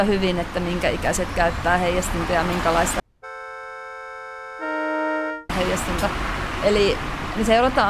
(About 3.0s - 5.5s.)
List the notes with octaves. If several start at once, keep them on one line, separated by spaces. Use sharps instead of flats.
A4 C5 F#5
D#4 A#4